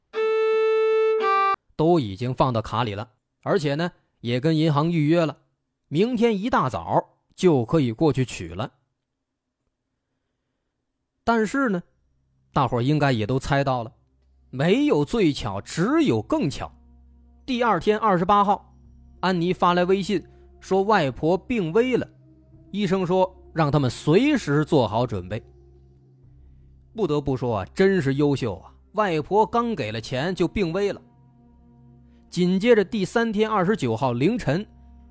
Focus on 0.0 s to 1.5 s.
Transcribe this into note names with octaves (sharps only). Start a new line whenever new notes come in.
A4
G4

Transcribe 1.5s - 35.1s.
都已经放到卡里了，而且呢，也跟银行预约了，明天一大早就可以过去取了。但是呢，大伙应该也都猜到了，没有最巧，只有更巧。第二天二十八号，安妮发来微信说外婆病危了，医生说让他们随时做好准备。不得不说啊，真是优秀啊！外婆刚给了钱就病危了。紧接着第三天二十九号凌晨，